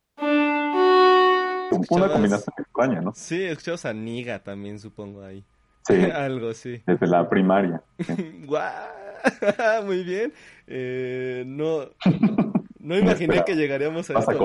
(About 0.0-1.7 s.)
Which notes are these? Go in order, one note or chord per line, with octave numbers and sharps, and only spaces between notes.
D4
F#4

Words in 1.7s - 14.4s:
una combinación extraña no Sí, escuchabas a Niga también, supongo, ahí. sí Algo así. desde la primaria Guau, Muy bien. Eh, no, no imaginé Espera, que llegaríamos a vas a esto.